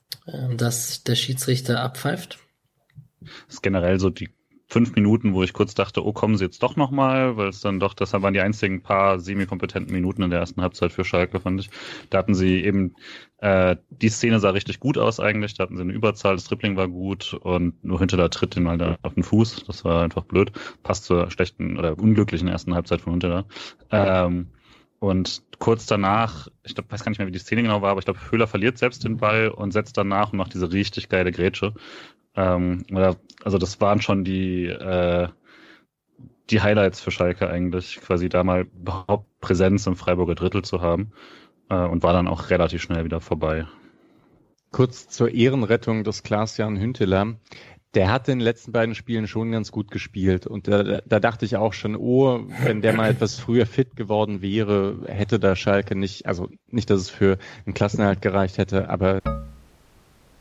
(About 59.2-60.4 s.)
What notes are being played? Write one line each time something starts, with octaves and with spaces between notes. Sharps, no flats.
B1 D3 A3 C#5 D#6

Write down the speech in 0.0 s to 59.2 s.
äh, das der Schiedsrichter abpfeift. es ist generell so die fünf Minuten, wo ich kurz dachte, oh, kommen sie jetzt doch nochmal, weil es dann doch, das waren die einzigen paar semi-kompetenten Minuten in der ersten Halbzeit für Schalke, fand ich. Da hatten sie eben, äh, die Szene sah richtig gut aus eigentlich, da hatten sie eine Überzahl, das Dribbling war gut und nur hinter der tritt den mal da auf den Fuß, das war einfach blöd, passt zur schlechten oder unglücklichen ersten Halbzeit von Hinter da. Ähm, und kurz danach, ich glaube, weiß gar nicht mehr, wie die Szene genau war, aber ich glaube, Höhler verliert selbst den Ball und setzt danach und macht diese richtig geile Grätsche. Ähm, also das waren schon die, äh, die Highlights für Schalke eigentlich, quasi da mal überhaupt Präsenz im Freiburger Drittel zu haben äh, und war dann auch relativ schnell wieder vorbei. Kurz zur Ehrenrettung des Klaas-Jan Hünteler der hat in den letzten beiden Spielen schon ganz gut gespielt. Und da, da dachte ich auch schon, oh, wenn der mal etwas früher fit geworden wäre, hätte da Schalke nicht, also nicht, dass es für einen Klassenerhalt gereicht hätte, aber